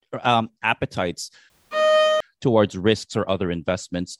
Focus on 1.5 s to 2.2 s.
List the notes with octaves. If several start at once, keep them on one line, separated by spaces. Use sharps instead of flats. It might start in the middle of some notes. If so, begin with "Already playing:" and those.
D#5